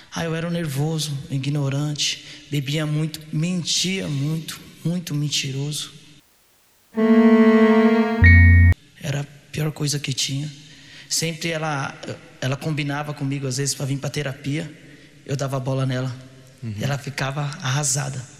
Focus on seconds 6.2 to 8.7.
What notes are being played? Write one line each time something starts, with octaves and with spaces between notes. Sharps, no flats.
A3 A#3
F2 A#6 C#7